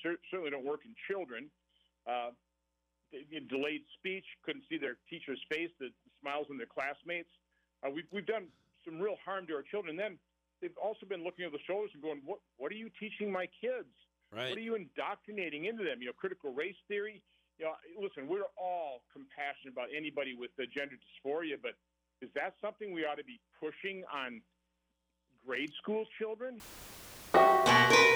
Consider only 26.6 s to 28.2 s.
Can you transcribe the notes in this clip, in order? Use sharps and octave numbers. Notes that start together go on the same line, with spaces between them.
F#4 G4 E5
B2 A#3 B3
A#4 B4